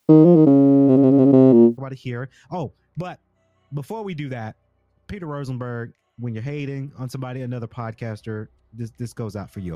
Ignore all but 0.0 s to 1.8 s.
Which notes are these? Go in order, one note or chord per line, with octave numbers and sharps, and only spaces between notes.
D#3
F3
D#3
C#3
C3
C#3
C3
C#3
C3
C#3
C3
A#2